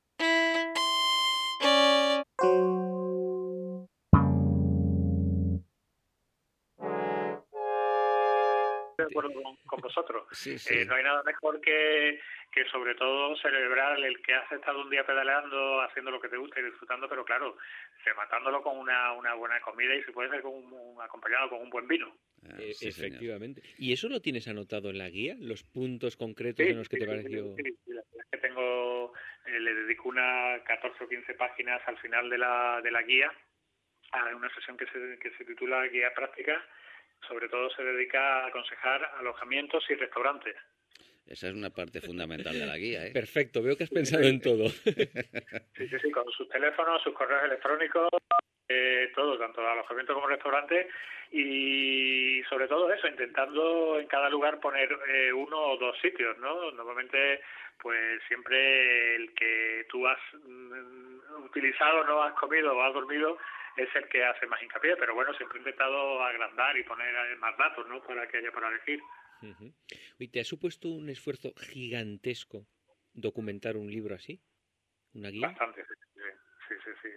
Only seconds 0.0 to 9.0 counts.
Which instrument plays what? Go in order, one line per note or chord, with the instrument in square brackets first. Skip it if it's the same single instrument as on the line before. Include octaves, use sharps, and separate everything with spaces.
[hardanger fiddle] E4
C6
C#4 D5
[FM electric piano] F#3 F#4 C5
[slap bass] F2 C#3 G3 A#3
[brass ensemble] D3 E3 F#3 G#3
G#4 C5 D5 F5 G#5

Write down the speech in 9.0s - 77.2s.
de acuerdo con, con vosotros. Sí, sí. Eh, no hay nada mejor que, que sobre todo celebrar el que has estado un día pedaleando, haciendo lo que te gusta y disfrutando, pero claro, rematándolo con una, una buena comida y si puede ser con un- un- acompañado con un buen vino. Ah, Eh, sí, señor. efectivamente. ¿Y eso lo tienes anotado en la guía? ¿Los puntos concretos en los que sí, te sí, pareció...? sí, sí, la que tengo, eh, le dedico una 14 o 15 páginas al final de la, de la guía, a una sesión que se, que se titula Guía Práctica, sobre todo se dedica a aconsejar alojamientos y restaurantes. Esa es una parte fundamental de la guía, ¿eh? Perfecto, veo que has pensado en todo. Sí, sí, sí, con sus teléfonos, sus correos electrónicos, eh, todo, tanto alojamiento como restaurante y sobre todo eso, intentando en cada lugar poner eh, uno o dos sitios, ¿no? Normalmente, pues siempre el que tú has mm, utilizado, no has comido o has dormido es el que hace más hincapié, pero bueno, siempre he intentado agrandar y poner eh, más datos, ¿no? Para que haya para elegir. Oye, ¿te ha supuesto un esfuerzo gigantesco documentar un libro así? ¿Una guía? Bastante, sí, sí, sí, sí,